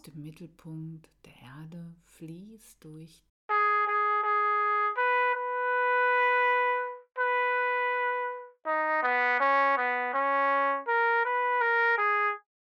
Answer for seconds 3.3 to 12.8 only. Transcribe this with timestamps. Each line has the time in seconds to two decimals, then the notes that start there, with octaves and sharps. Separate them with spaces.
3.49 G#4
3.88 G#4
4.24 G#4
4.97 B4
5.35 B4
7.18 B4
8.66 D#4
9.03 B3
9.40 C#4
9.77 B3
10.13 C#4
10.88 A#4
11.25 B4
11.61 A#4
11.98 G#4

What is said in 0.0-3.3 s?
dem Mittelpunkt der Erde fließt durch